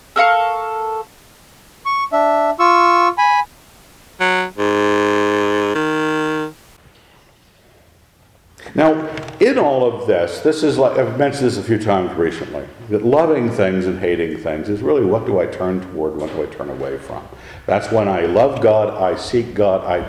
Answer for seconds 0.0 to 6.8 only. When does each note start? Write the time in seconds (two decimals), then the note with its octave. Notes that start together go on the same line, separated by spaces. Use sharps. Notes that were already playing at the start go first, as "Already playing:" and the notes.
0.16 A4 A#4 F5 C#6
1.86 C#6
2.13 D4 E5
2.59 F4 C#6 E6
3.18 G#5 B5
4.20 F#3
4.58 G#2
5.75 D#3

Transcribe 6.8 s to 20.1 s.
Now, in all of this, this is like I've mentioned this a few times recently, that loving things and hating things is really what do I turn toward, what do I turn away from? That's when I love God, I seek God, I